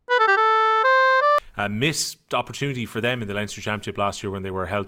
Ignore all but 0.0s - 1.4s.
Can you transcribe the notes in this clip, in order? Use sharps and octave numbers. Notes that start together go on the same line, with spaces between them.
B4
A4
G4
A4
C5
D5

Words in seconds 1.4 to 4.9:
a missed opportunity for them in the Leinster Championship last year when they were held